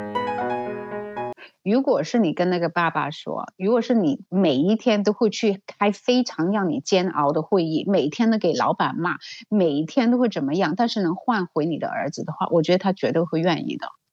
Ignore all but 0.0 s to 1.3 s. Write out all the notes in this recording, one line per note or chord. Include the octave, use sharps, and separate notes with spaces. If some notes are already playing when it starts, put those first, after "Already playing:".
Already playing: G#2
B3 B5
G#5
B2 F#5
G#5
G#3
G#3
B2 G#5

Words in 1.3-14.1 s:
如果是你跟那个爸爸说，如果是你每一天都会去开非常让你煎熬的会议，每天都给老板骂，每一天都会怎么样，但是能换回你的儿子的话，我觉得他绝对会愿意的。